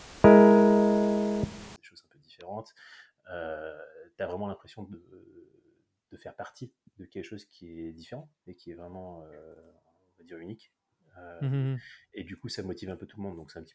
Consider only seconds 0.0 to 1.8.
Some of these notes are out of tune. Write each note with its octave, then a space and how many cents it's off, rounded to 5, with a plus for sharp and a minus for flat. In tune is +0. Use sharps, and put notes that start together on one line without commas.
G#3 +0 E4 +0 A#4 +0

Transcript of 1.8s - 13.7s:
des choses un peu différentes. tu as vraiment l'impression de, de, faire partie de quelque chose qui est différent et qui est vraiment, on va dire, unique. Mmh et du coup, ça motive un peu tout le monde. Donc, c'est un petit